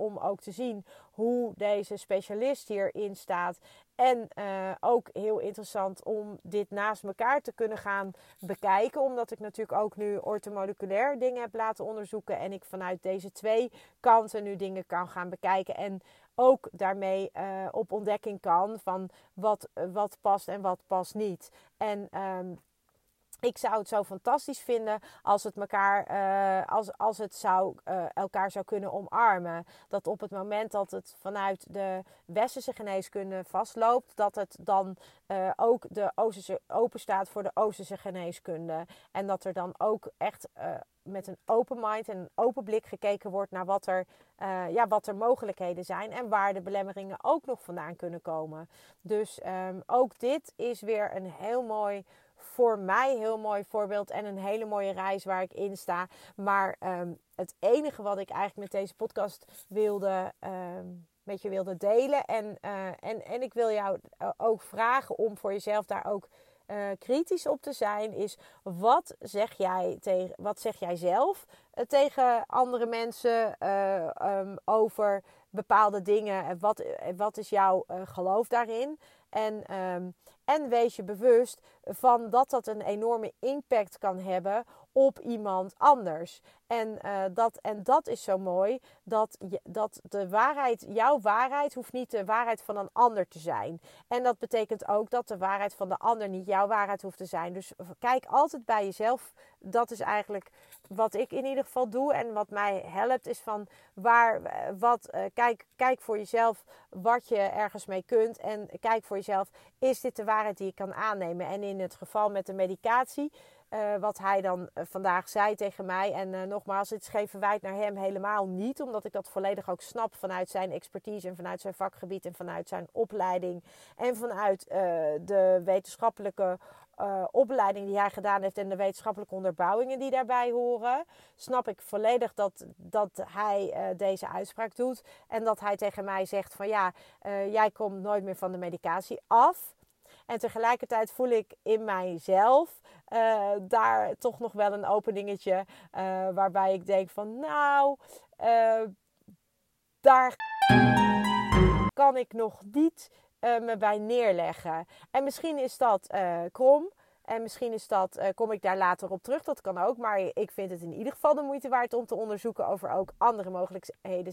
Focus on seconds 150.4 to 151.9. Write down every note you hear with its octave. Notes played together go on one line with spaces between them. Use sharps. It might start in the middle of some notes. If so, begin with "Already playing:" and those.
Already playing: A5
G5
C2 B2 G#3 G#5
A#5
B5
A1 G#2 D#3 F#3 C6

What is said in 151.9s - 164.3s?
kan ik nog niet me bij neerleggen. En misschien is dat krom. En misschien is dat, uh, kom ik daar later op terug, dat kan ook. Maar ik vind het in ieder geval de moeite waard om te onderzoeken of er ook andere mogelijkheden